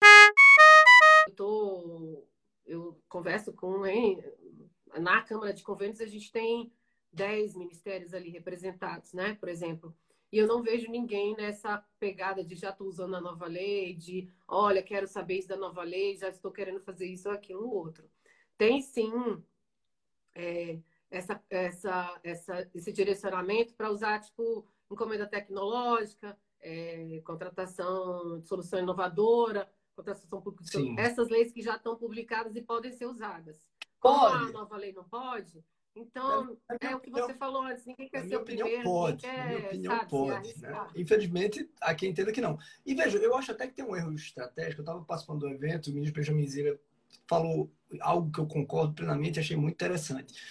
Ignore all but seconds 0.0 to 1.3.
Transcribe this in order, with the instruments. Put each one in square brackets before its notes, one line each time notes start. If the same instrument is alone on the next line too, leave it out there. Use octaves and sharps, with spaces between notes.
[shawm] G#4
C#6
D#5
B5
D#5